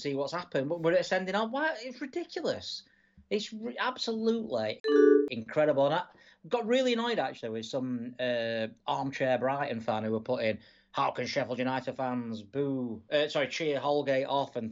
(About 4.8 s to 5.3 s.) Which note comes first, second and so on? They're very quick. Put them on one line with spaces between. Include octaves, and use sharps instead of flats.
A4 D4 G#4 F#4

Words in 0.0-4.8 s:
see what's happened. But we're sending on. Why? It's ridiculous. It's re- absolutely